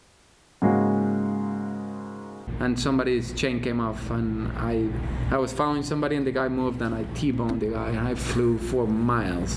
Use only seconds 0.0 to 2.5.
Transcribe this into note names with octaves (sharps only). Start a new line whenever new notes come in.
G#2 C#3 G#3 A#3 F#4